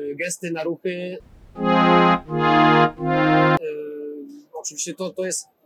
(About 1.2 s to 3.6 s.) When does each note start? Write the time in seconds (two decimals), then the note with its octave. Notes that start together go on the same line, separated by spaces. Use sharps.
1.57 F3 G#3 C4 G#4
2.27 D#3 A#3 F4 G#4
2.99 D#3 C4 F4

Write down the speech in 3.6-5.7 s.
Yy, Oczywiście to, to, jest,